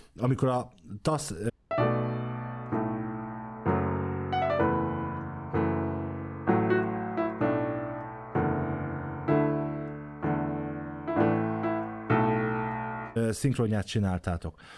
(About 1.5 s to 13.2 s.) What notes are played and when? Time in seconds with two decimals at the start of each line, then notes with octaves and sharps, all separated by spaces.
1.71 E5
1.78 B1 B2 A3 D5
2.72 B1 A2 A3
3.66 F#1 F#2 F#3 A3
4.33 F#5
4.42 E5
4.50 D5
4.59 F#1 E2 E3 A3 B4
5.53 F#1 F#2 E3 A3
6.47 A1 A2 F#3 A3
6.70 F#4
7.17 E4
7.41 B1 A2 A3 D4
8.35 F#1 E2 D3 A3
9.28 D2 D3 A3 E4
10.23 E2 D3 A3
11.08 E4
11.16 A1 A2 E3 A3 D4
11.63 E4
12.10 B1 A2 A3 A4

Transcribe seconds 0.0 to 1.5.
amikor a TASZ